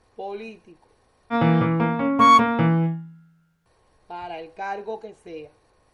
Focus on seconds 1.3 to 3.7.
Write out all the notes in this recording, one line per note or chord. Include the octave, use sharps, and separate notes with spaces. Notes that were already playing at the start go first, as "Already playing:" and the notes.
Already playing: A#3
E3
E3
A#3
C#4
A#3 C#6
A#3
E3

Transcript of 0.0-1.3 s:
político